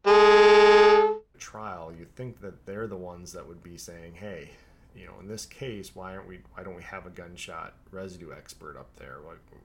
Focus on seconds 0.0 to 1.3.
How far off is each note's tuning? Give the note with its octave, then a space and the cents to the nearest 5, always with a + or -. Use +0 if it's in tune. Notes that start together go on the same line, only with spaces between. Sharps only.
G#3 +0 A4 -30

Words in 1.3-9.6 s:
trial. You think that they're the ones that would be saying, "Hey, you know, in this case, why aren't we? Why don't we have a gunshot residue expert up there? Why,